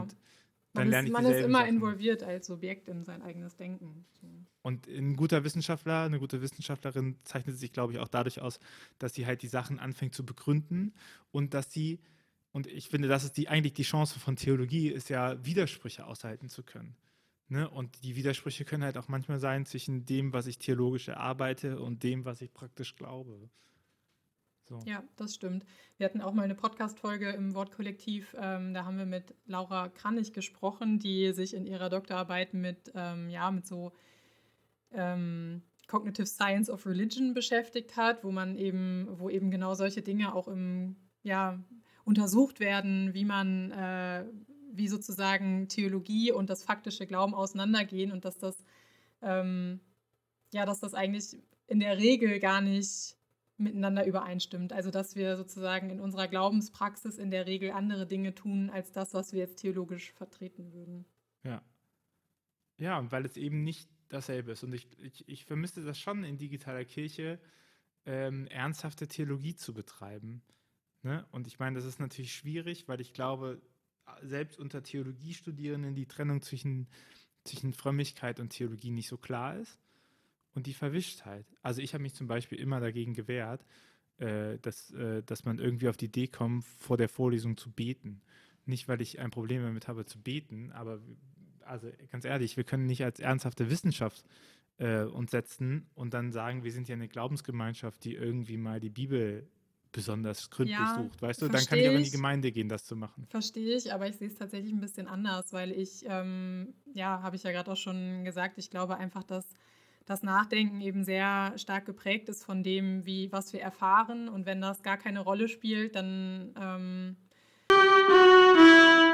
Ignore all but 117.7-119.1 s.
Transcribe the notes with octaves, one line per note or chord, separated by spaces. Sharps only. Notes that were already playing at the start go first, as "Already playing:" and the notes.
Already playing: G4
F#4
E4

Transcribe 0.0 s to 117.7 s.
Und dann man ist, man ist immer Sachen. involviert als Subjekt in sein eigenes Denken. Und ein guter Wissenschaftler, eine gute Wissenschaftlerin zeichnet sich, glaube ich, auch dadurch aus, dass sie halt die Sachen anfängt zu begründen und dass sie, und ich finde, das ist die, eigentlich die Chance von Theologie, ist ja, Widersprüche aushalten zu können. Ne? Und die Widersprüche können halt auch manchmal sein zwischen dem, was ich theologisch erarbeite und dem, was ich praktisch glaube. So. Ja, das stimmt. Wir hatten auch mal eine Podcast-Folge im Wortkollektiv. Ähm, da haben wir mit Laura Kranich gesprochen, die sich in ihrer Doktorarbeit mit, ähm, ja, mit so ähm, Cognitive Science of Religion beschäftigt hat, wo man eben, wo eben genau solche Dinge auch im, ja, untersucht werden, wie man, äh, wie sozusagen Theologie und das faktische Glauben auseinandergehen und dass das ähm, ja, dass das eigentlich in der Regel gar nicht miteinander übereinstimmt. Also dass wir sozusagen in unserer Glaubenspraxis in der Regel andere Dinge tun, als das, was wir jetzt theologisch vertreten würden. Ja. Ja, weil es eben nicht dasselbe ist. Und ich, ich, ich vermisse das schon in digitaler Kirche, ähm, ernsthafte Theologie zu betreiben. Ne? Und ich meine, das ist natürlich schwierig, weil ich glaube, selbst unter Theologiestudierenden die Trennung zwischen, zwischen Frömmigkeit und Theologie nicht so klar ist. Und die Verwischtheit. Also ich habe mich zum Beispiel immer dagegen gewehrt, äh, dass, äh, dass man irgendwie auf die Idee kommt, vor der Vorlesung zu beten. Nicht, weil ich ein Problem damit habe zu beten, aber also ganz ehrlich, wir können nicht als ernsthafte Wissenschaft äh, uns setzen und dann sagen, wir sind ja eine Glaubensgemeinschaft, die irgendwie mal die Bibel besonders gründlich ja, sucht, weißt du? Dann kann ich aber in die Gemeinde gehen, das zu machen. Verstehe ich, aber ich sehe es tatsächlich ein bisschen anders, weil ich, ähm, ja, habe ich ja gerade auch schon gesagt, ich glaube einfach, dass das Nachdenken eben sehr stark geprägt ist von dem, wie, was wir erfahren. Und wenn das gar keine Rolle spielt, dann ähm,